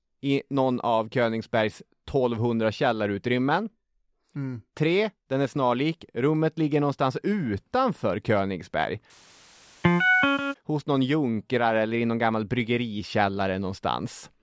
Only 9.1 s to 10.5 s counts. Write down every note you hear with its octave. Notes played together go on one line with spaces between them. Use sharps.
F3
F#5
C#4
C#4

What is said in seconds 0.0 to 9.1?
i någon av Königsbergs 1200 källarutrymmen. Mm. Tre, den är snarlik. Rummet ligger någonstans utanför Königsberg.